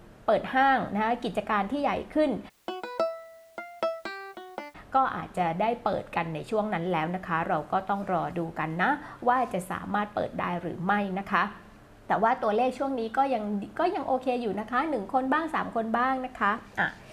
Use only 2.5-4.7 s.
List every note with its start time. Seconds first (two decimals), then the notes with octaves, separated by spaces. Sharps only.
2.68 F#4
2.83 B4
3.00 E5
3.58 F5
3.83 E5
4.05 G4
4.37 F#4
4.58 D4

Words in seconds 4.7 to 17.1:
ก็อาจจะได้เปิดกันในช่วงนั้นแล้วนะคะ เราก็ต้องรอดูกันนะว่าจะสามารถเปิดได้หรือไม่นะคะแต่ว่าตัวเลขช่วงนี้ก็ยัง ก็ยังโอเคอยู่นะคะ 1 คนบ้าง 3 คนบ้างนะคะอะ